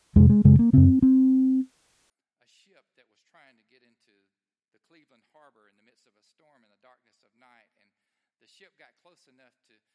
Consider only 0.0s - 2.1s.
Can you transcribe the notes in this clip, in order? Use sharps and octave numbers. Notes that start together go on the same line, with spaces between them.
F2 C3 G#3
G#3
F#2 C#3 G#3
A#3
F#2 C#3 C4
C4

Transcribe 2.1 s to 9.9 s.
a ship that was trying to get into the Cleveland harbor in the midst of a storm in the darkness of night. And the ship got close enough to,